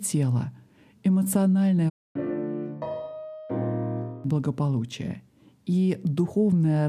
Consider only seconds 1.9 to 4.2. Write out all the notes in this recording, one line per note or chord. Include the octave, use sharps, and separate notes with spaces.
D3 F3 A3 D4
D#5
A#2 G3 C4 D#4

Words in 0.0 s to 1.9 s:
тела, эмоциональное